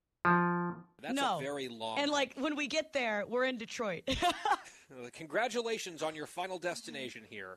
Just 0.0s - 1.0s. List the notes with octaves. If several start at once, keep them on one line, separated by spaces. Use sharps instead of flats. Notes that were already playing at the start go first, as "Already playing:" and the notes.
F3